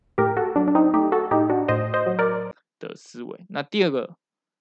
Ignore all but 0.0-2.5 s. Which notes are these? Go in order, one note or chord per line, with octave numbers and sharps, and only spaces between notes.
A2 G4 A#4
F#4 A4
F#3 D4
D4
C4 D#4
A3 D#4 G4
F#4 A4
A2 D#4 G4
D4 F#4
A2 C5 D#5
C5 D#5
F#3
A#4 D5